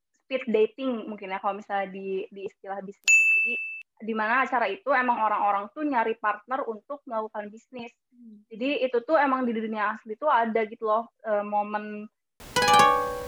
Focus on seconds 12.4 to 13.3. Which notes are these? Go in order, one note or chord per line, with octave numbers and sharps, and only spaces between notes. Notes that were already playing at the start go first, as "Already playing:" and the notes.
B4
G#5
D5
G5
C#5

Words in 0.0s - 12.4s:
speed dating mungkin ya kalau misalnya di di istilah bisnis. Jadi di mana acara itu emang orang-orang tuh nyari partner untuk melakukan bisnis. Hmm. Jadi itu tuh emang di dunia asli tuh ada gitu loh uh, momen